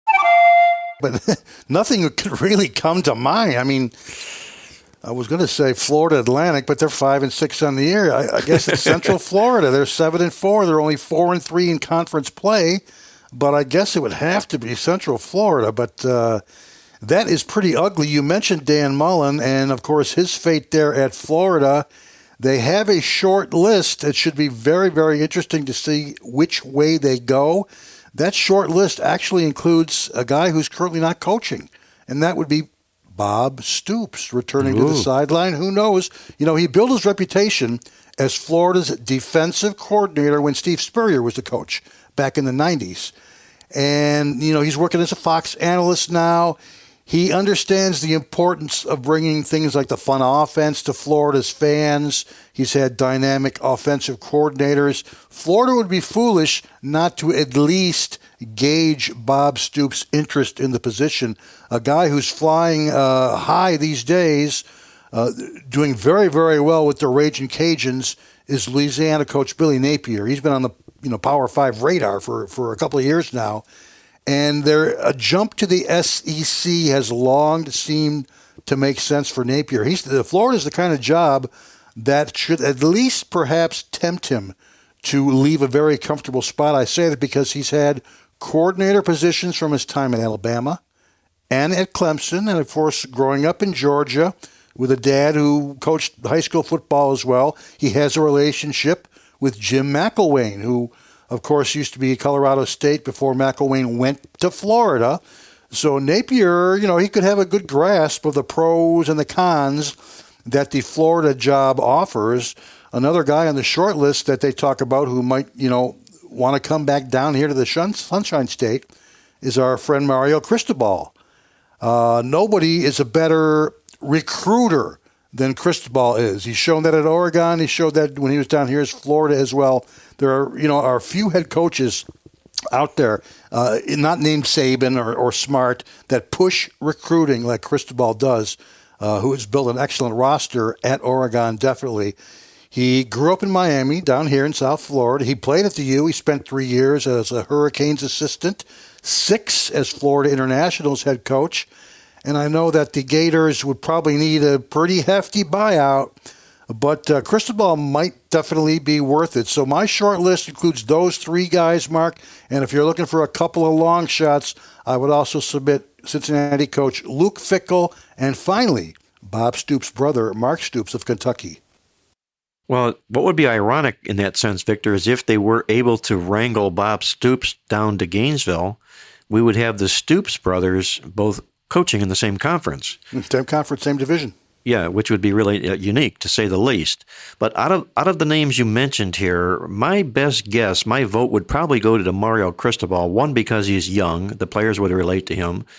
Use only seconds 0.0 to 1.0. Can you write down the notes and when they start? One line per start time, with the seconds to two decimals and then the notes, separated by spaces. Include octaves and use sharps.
0.07 A5
0.13 G5
0.18 D6
0.24 F5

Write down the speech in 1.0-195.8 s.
But nothing could really come to mind. I mean, I was going to say Florida Atlantic, but they're five and six on the year. I, I guess it's Central Florida. They're seven and four. They're only four and three in conference play, but I guess it would have to be Central Florida. But uh, that is pretty ugly. You mentioned Dan Mullen, and of course his fate there at Florida. They have a short list. It should be very, very interesting to see which way they go. That short list actually includes a guy who's currently not coaching, and that would be Bob Stoops returning Ooh. to the sideline. Who knows? You know, he built his reputation as Florida's defensive coordinator when Steve Spurrier was the coach back in the 90s. And, you know, he's working as a Fox analyst now. He understands the importance of bringing things like the fun offense to Florida's fans. He's had dynamic offensive coordinators. Florida would be foolish not to at least gauge Bob Stoops' interest in the position. A guy who's flying uh, high these days, uh, doing very, very well with the Raging Cajuns, is Louisiana coach Billy Napier. He's been on the you know Power Five radar for, for a couple of years now and there a jump to the SEC has long seemed to make sense for Napier. He's the Florida's the kind of job that should at least perhaps tempt him to leave a very comfortable spot. I say that because he's had coordinator positions from his time at Alabama and at Clemson, and of course growing up in Georgia with a dad who coached high school football as well. He has a relationship with Jim McElwain, who of course, used to be Colorado State before McElwain went to Florida. So Napier, you know, he could have a good grasp of the pros and the cons that the Florida job offers. Another guy on the short list that they talk about who might, you know, want to come back down here to the Sunshine State is our friend Mario Cristobal. Uh, nobody is a better recruiter than Cristobal is. He's shown that at Oregon. He showed that when he was down here as Florida as well. There are, you know, are a few head coaches out there, uh, not named Saban or, or, Smart, that push recruiting like Cristobal does, uh, who has built an excellent roster at Oregon, definitely. He grew up in Miami, down here in South Florida. He played at the U. He spent three years as a Hurricanes assistant, six as Florida Internationals head coach. And I know that the Gators would probably need a pretty hefty buyout but uh, Cristobal might definitely be worth it. So my short list includes those three guys, Mark. And if you're looking for a couple of long shots, I would also submit Cincinnati coach Luke Fickell and finally Bob Stoops' brother, Mark Stoops of Kentucky. Well, what would be ironic in that sense, Victor, is if they were able to wrangle Bob Stoops down to Gainesville, we would have the Stoops brothers both coaching in the same conference. Same conference, same division. Yeah, which would be really uh, unique to say the least. But out of out of the names you mentioned here, my best guess, my vote would probably go to Mario Cristobal. One because he's young, the players would relate to him.